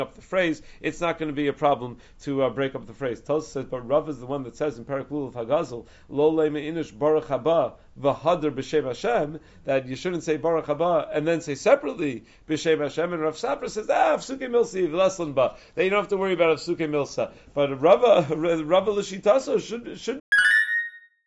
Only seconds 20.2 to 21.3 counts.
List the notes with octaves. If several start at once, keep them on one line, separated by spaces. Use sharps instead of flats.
G#6
F#6
A6
A#6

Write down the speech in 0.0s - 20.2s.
up the phrase. It's not going to be a problem to uh, break up the phrase. Tos says, but Rava is the one that says in Parak of Hagazel, Lo Leime Inish Baruch Haba V'Hadar B'Shem Hashem, that you shouldn't say Baruch Haba and then say separately B'Shem Hashem. And Rav Sapra says, ah, Avsuka Milsi ba. Then you don't have to worry about Avsuka Milsa. But Rava, Rava Lashitaso should, should